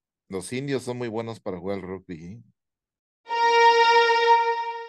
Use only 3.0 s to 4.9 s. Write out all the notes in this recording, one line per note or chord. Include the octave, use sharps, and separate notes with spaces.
A#4 A#5